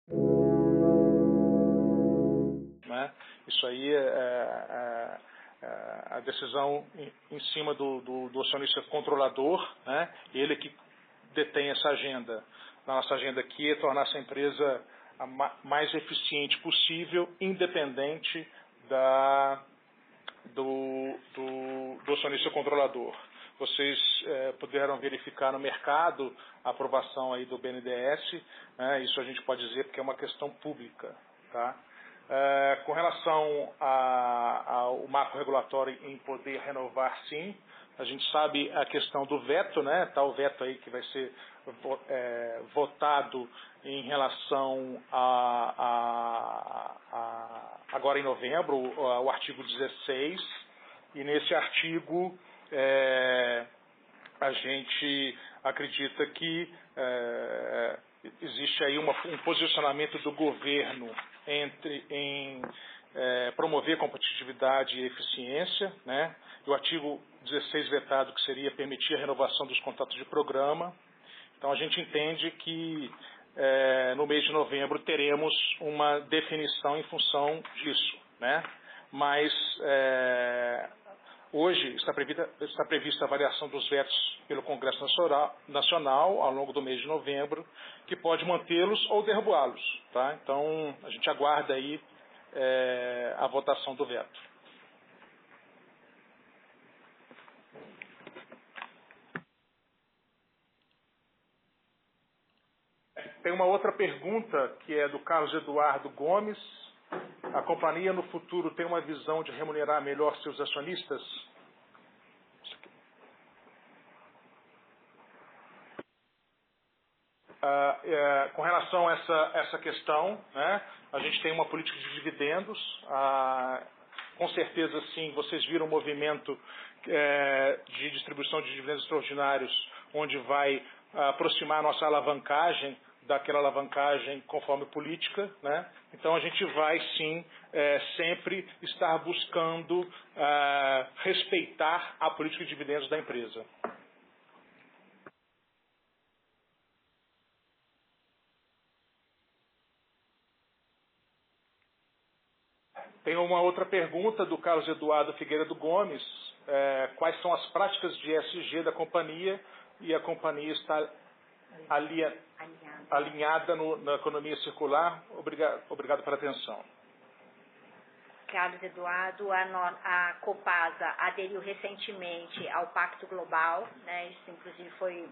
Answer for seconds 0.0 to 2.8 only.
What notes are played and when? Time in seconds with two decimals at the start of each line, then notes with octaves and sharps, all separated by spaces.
0.11 C#2 E3